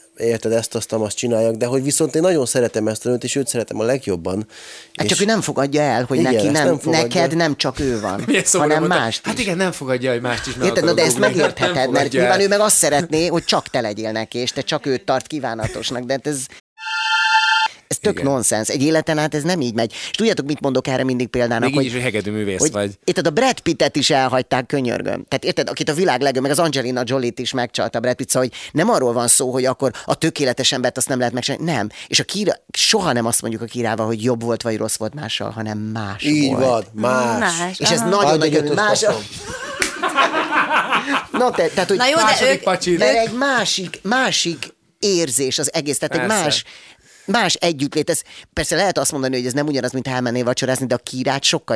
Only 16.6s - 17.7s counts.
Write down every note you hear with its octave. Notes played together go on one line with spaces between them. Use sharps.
A5 F6 G6